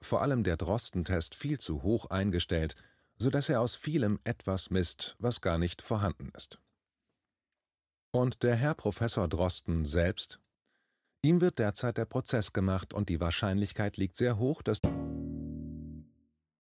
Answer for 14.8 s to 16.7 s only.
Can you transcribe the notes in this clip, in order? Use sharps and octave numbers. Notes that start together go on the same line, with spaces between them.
D#2 A#2 A3 C#4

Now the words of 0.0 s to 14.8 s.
vor allem der Drosten-Test, viel zu hoch eingestellt, so dass er aus vielem etwas misst, was gar nicht vorhanden ist. Und der Herr Professor Drosten selbst? Ihm wird derzeit der Prozess gemacht und die Wahrscheinlichkeit liegt sehr hoch, dass